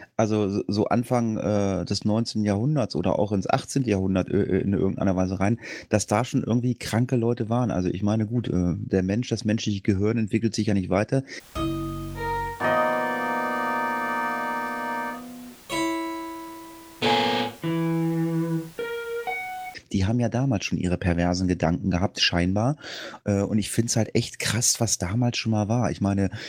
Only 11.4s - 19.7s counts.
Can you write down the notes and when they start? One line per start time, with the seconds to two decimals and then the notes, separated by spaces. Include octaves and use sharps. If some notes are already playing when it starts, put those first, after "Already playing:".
11.55 F#1 E4 D#5
12.16 A#4
12.60 B2 F3 A#3 D#4 D5 D#5
15.70 E4 C#5
17.02 A#2 B3 A4 A#4 C#5 G#5
17.64 E3
18.79 A#4
19.27 F#5